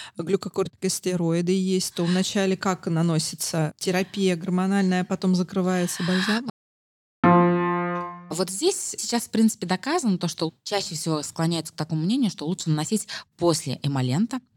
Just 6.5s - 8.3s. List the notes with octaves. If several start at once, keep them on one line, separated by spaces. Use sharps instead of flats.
F3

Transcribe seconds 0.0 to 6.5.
глюкокортикостероиды есть, то вначале как наносится терапия гормональная, а потом закрывается бальзам?